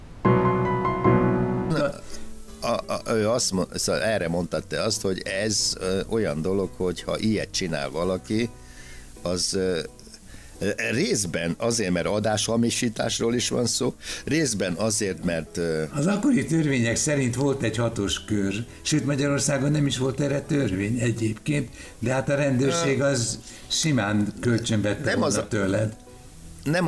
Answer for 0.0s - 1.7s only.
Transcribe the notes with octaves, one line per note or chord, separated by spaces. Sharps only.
C2 B2 F#3 B3 C6
C6
B5
C6
C2 B2 F#3 B3 C6